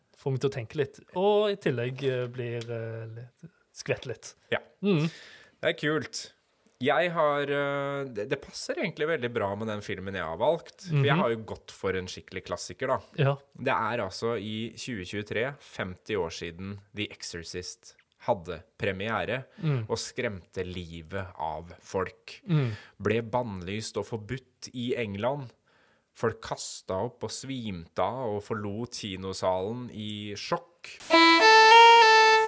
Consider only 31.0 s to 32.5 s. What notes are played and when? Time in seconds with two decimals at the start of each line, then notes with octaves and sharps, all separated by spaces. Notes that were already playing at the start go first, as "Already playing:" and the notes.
31.11 E4
31.41 A4
31.71 A#4
32.01 A4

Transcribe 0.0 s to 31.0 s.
få meg til å tenke litt. Og i tillegg eh, blir eh, skvett litt. Ja. Det er kult. Jeg har øh, det, det passer egentlig veldig bra med den filmen jeg har valgt. For jeg har jo gått for en skikkelig klassiker, da. Ja. Det er altså i 2023, 50 år siden The Exorcist hadde premiere og skremte livet av folk. Ble bannlyst og forbudt i England. Folk kasta opp og svimte av og forlot kinosalen i sjokk.